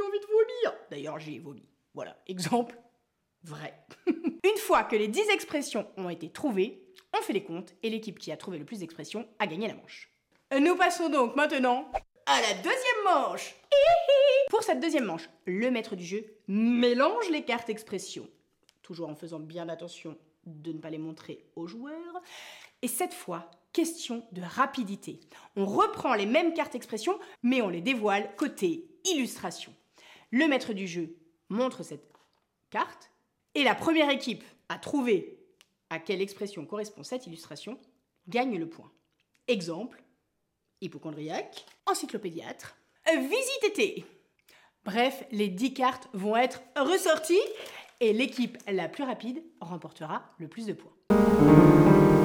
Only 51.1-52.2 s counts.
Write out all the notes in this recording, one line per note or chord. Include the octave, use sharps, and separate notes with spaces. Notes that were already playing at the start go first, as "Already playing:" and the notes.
Already playing: G3 G#3 A#3
G#3
D3
D#3
F3
G3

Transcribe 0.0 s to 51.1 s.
envie de vomir. D'ailleurs, j'ai vomi. Voilà, exemple vrai. Une fois que les 10 expressions ont été trouvées, on fait les comptes et l'équipe qui a trouvé le plus d'expressions a gagné la manche. Nous passons donc maintenant à la deuxième manche. Pour cette deuxième manche, le maître du jeu mélange les cartes expressions, toujours en faisant bien attention de ne pas les montrer aux joueurs. Et cette fois, question de rapidité. On reprend les mêmes cartes expressions, mais on les dévoile côté illustration. Le maître du jeu montre cette carte, et la première équipe à trouver à quelle expression correspond cette illustration gagne le point. Exemple, hypochondriaque, encyclopédiatre, visite été. Bref, les 10 cartes vont être ressorties et l'équipe la plus rapide remportera le plus de points.